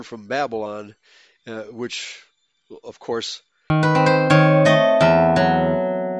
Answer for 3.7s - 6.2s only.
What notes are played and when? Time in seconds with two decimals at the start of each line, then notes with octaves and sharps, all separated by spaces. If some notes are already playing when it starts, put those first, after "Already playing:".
Already playing: D#3
3.83 B4
3.95 C4
4.06 C5
4.30 D#3 C#5
4.65 A3 D#5
5.01 E2 E5
5.36 F#3